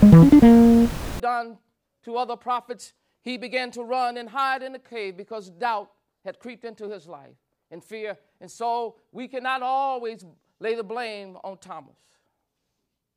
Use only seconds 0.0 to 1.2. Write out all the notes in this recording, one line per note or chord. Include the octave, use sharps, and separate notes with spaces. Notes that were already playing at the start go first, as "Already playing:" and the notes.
G#3
E3
C#4
D4
A#3